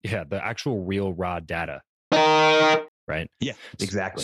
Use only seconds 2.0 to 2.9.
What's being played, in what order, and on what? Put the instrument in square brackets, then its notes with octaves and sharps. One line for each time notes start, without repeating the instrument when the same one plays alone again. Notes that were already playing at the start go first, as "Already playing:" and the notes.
[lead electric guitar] D#4 A#4